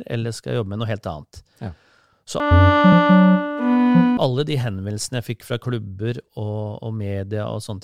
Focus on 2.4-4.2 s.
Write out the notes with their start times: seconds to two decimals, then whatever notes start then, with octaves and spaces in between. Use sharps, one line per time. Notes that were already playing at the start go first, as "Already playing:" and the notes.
Already playing: D4
2.51 F2
2.58 F#2
2.84 F#3
2.92 F3
3.09 F#3
3.60 B3
3.94 F3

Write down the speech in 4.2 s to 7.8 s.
alle de henvendelsene jeg fikk fra klubber og, og media og sånne